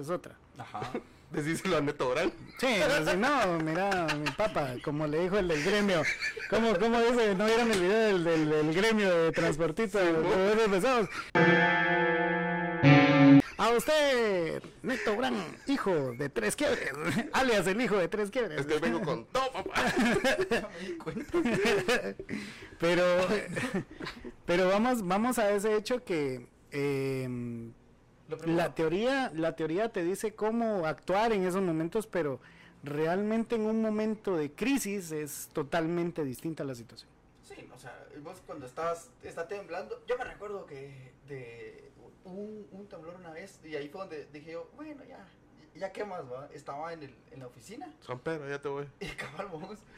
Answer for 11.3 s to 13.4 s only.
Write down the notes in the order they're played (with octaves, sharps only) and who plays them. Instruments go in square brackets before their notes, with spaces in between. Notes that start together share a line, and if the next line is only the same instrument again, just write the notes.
[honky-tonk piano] E3 F3
[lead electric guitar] D3 [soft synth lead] C#4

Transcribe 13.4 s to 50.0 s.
A usted, Neto Gran, hijo de tres quiebres, alias el hijo de tres quiebres. Es que vengo con. ¡No, papá! Pero pero vamos vamos a ese hecho que eh, primero, la teoría la teoría te dice cómo actuar en esos momentos pero realmente en un momento de crisis es totalmente distinta la situación Sí, o sea, vos cuando estabas, está temblando, yo me recuerdo que de un, un temblor una vez y ahí fue donde dije yo, bueno, ya, ya qué más, va, estaba en, el, en la oficina. San Pedro, ya te voy. y cabal, vamos,